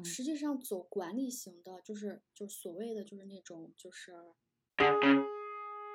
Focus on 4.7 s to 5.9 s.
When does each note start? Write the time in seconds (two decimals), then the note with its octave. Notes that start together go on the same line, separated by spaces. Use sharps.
4.80 D3 G#4
5.03 C#3